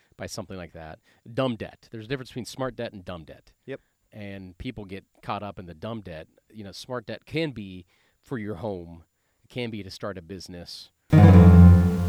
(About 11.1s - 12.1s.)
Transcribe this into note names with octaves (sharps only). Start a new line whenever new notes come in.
D#3
G#2
E3
F#2
F2